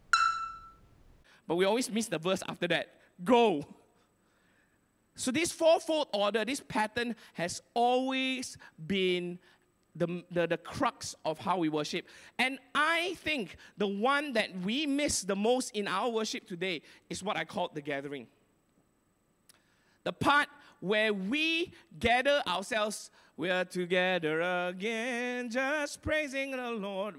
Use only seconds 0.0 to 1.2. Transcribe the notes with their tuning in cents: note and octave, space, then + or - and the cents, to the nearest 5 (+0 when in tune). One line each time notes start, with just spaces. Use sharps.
E6 +20